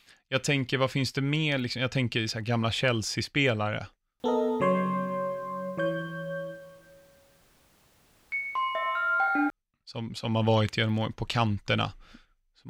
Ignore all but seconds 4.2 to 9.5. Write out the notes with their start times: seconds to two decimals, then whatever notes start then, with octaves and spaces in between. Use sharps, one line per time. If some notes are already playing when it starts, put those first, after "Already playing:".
4.24 B3 A4 A#4 D#5
4.60 C#3 F#3 C#5 C6 G6
5.77 E3 C#5 G6
8.32 C#7
8.55 C6
8.75 E5
8.95 F6
9.20 G5
9.35 D4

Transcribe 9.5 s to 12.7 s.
som, som har varit genom på kanterna. Som